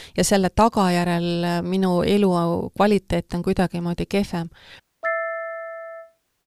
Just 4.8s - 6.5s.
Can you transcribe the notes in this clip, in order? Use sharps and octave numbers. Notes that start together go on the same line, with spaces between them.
E5 E6 A6 C7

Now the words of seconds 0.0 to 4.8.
ja selle tagajärjel minu elu kvaliteet on kuidagimoodi kehvem.